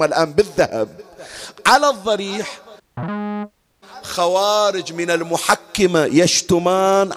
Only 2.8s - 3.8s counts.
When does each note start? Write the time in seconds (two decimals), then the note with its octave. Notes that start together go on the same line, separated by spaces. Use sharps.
2.97 B2
3.03 E3
3.08 G#3